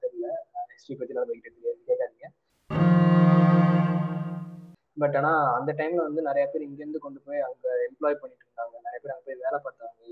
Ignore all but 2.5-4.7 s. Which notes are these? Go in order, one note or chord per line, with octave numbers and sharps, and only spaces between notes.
D#3 F3